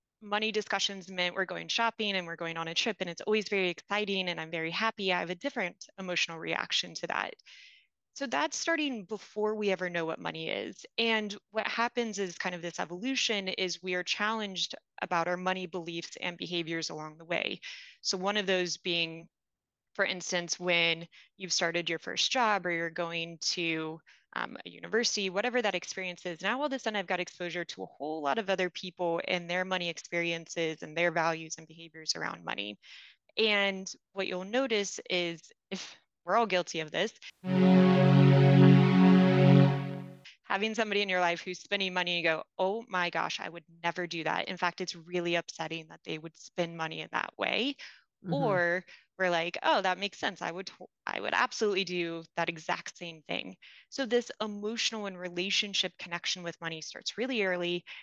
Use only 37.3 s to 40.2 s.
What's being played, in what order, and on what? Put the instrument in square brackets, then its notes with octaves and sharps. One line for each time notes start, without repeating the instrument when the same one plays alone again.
[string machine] C#3 F#3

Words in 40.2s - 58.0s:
having somebody in your life who's spending money and you go, oh my gosh, I would never do that. In fact, it's really upsetting that they would spend money in that way. Mm-hmm. Or we're like, oh, that makes sense. I would I would absolutely do that exact same thing. So this emotional and relationship connection with money starts really early